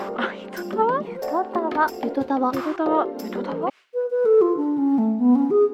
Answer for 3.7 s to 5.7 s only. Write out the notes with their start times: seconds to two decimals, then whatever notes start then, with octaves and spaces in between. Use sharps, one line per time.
3.94 B4
4.10 B4
4.25 A4
4.41 F4
4.57 D4
4.78 C#4
4.98 A3
5.20 B3
5.35 C#4
5.51 G#4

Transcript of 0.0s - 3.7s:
あゆとたわ？ゆとたわ。ゆとたわ。ゆとたわ？ゆとたわ？